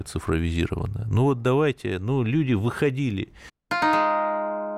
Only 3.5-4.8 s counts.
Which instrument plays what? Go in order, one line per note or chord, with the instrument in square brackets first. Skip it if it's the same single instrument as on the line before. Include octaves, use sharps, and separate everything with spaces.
[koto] F4
D#4
G#3